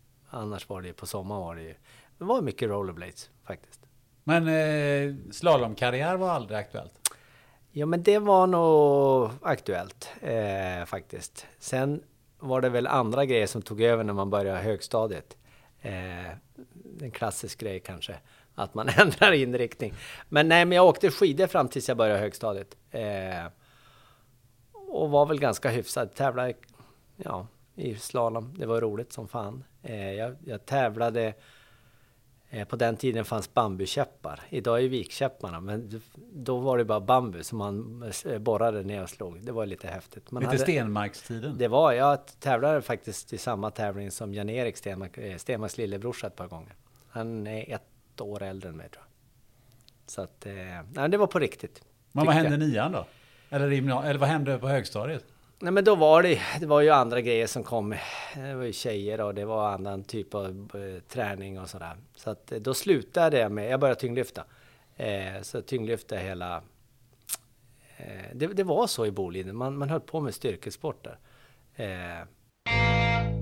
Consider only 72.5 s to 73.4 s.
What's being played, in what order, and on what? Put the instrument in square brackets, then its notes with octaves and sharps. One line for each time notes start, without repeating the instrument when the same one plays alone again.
[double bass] A1 [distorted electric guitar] F5 A#5